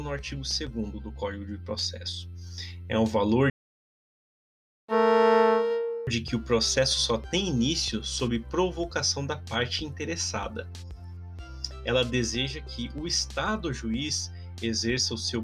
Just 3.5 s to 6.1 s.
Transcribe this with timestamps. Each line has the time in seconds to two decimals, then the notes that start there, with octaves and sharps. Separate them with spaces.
4.91 A3 A#4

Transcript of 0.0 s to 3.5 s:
no artigo 2 do Código de Processo. É um valor